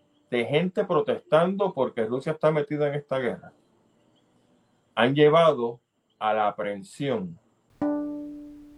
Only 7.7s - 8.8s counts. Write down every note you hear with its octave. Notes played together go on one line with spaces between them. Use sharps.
D4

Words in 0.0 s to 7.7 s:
de gente protestando porque Rusia está metida en esta guerra. Han llevado a la aprehensión,